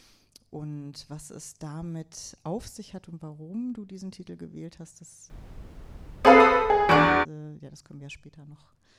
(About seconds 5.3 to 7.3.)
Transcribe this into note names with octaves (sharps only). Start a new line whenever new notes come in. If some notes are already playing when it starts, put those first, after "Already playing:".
C4 G#4 A4 B4 F5
D#6
G#4
E2 D4 F#4 D5 F#6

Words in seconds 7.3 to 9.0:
äh, ja, das können wir später noch